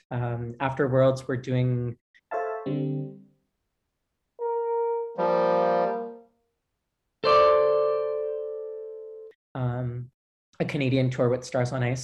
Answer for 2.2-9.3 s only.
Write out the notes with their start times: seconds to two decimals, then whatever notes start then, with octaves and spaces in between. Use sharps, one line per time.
2.31 A4 C5 C#5 E5 F5 A5
2.66 D3 G3 C4
4.39 A#4
5.17 F3 G3 A#3
7.24 A4 C5 D5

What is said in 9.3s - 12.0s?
um, a Canadian tour with Stars on Ice.